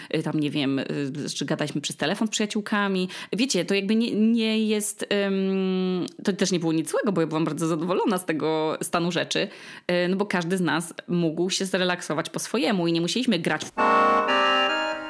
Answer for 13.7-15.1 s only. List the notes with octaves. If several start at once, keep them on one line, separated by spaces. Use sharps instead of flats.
G#3 A#3 C4 D4 F#4 A5
C4 G4 D5 G#5 A#5
D#4 G#5 F6